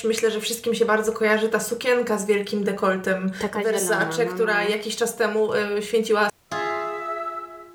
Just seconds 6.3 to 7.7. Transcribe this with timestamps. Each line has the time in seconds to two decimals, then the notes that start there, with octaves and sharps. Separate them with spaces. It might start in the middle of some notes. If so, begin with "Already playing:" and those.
6.51 F4 G#4 E5 E6